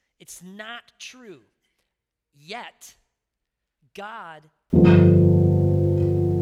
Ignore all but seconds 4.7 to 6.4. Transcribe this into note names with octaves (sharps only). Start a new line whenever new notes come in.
G1 F2 D3